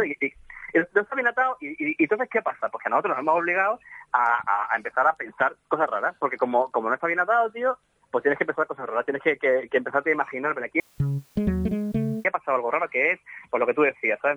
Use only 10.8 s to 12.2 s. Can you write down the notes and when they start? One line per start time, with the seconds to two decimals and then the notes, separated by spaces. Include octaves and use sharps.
11.00 C#3
11.37 G#3
11.47 D#2 F#3
11.65 A3
11.71 G#3
11.94 C#3 A3